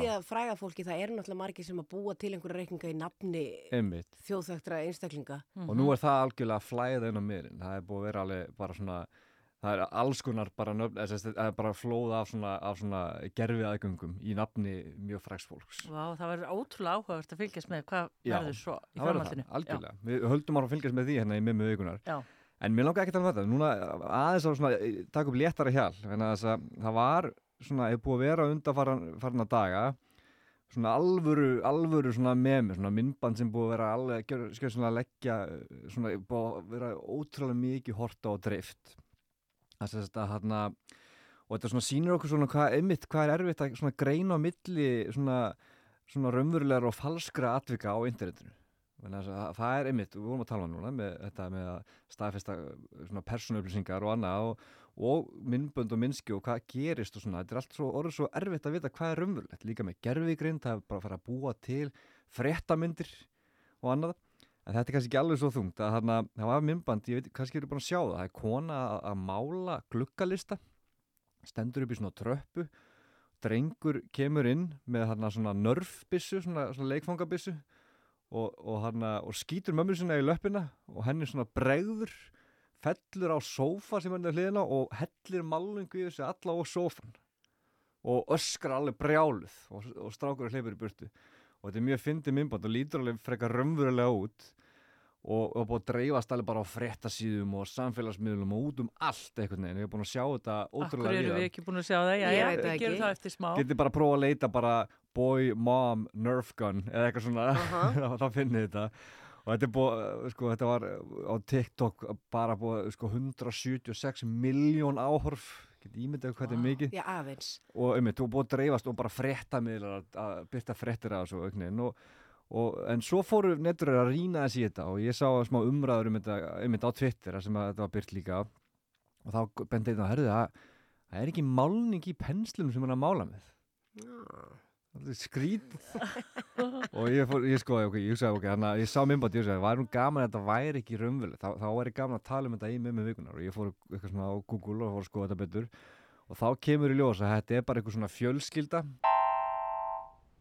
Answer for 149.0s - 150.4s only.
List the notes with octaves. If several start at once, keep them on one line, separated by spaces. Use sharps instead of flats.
E5 G5 A5 A#5 C6